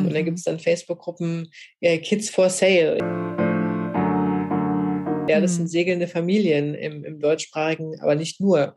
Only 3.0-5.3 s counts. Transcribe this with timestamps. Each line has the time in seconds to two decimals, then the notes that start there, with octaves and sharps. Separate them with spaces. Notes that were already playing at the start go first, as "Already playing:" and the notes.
Already playing: A2 F3 A3 D4
3.38 A2 F3 A3 D4
3.94 F#2 D3 F#3 A3
4.50 F#2 D3 F#3 A3
5.06 D3 F#3 A#3 D#4